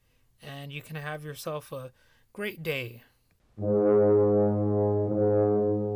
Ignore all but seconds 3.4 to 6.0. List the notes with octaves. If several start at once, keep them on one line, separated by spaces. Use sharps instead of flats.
G#2
G#2